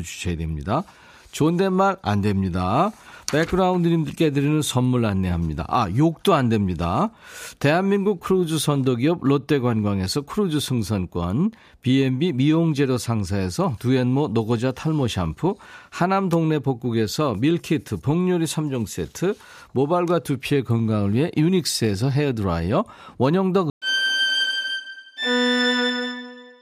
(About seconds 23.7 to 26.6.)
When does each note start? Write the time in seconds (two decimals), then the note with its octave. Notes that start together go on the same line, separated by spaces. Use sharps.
23.84 G6
25.20 B3 A6